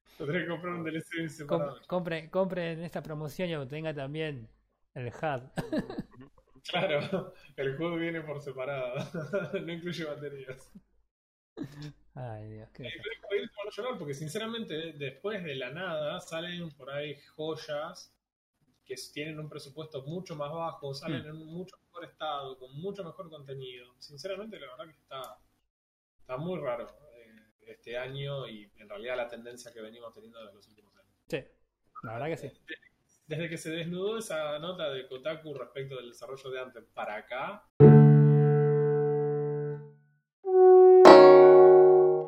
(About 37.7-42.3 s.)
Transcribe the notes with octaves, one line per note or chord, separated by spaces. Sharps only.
D3 A3
F#4
D#3 C#4